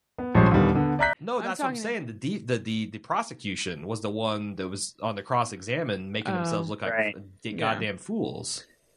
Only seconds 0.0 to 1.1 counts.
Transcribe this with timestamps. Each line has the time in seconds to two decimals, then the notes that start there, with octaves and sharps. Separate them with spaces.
0.18 B3
0.35 A#1 F3 G3 G#3 C#4 C5
0.51 D#2 A#2 D3 D#3 G3 B3
0.75 D3 B3
0.99 D5 E5 A#5 F#6 G6 B6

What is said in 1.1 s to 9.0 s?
No, I'm that's what I'm talking- saying. The, de- the the the prosecution was the one that was on the cross examine, making Oh. themselves look like Right. d- Yeah. goddamn fools.